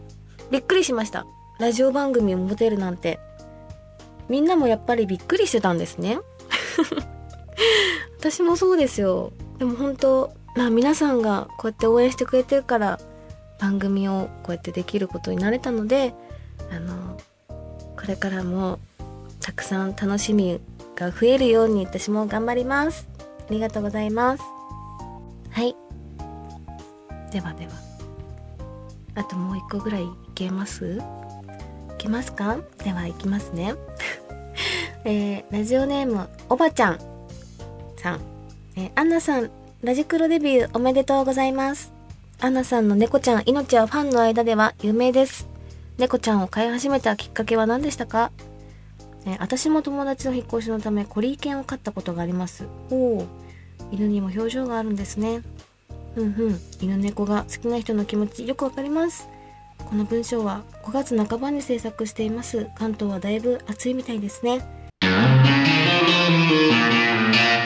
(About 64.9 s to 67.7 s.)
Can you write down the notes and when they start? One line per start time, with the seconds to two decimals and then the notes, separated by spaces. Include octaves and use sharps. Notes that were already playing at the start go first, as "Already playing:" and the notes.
65.03 F#2
65.23 C3
65.45 C#3
65.65 D#3
65.86 F3
66.00 E3
66.07 F3
66.28 E3
66.49 D#3
66.70 A#2
66.91 A#2
67.12 A2
67.33 A#2